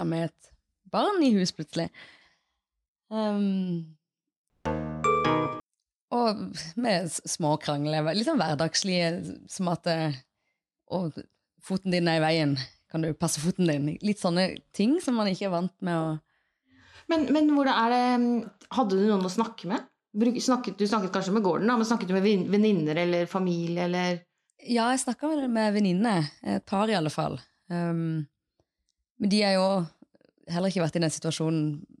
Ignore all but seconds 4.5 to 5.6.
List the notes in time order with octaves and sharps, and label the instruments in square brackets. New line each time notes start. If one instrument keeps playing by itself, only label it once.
[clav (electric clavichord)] D#2 [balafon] A#4 C5 A5
[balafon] G#4 A4 B4 [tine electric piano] D6
[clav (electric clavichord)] B2 D#3 G#5 [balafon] D#5 A#5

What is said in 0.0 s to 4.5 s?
da med et barn i hus plutselig. Um,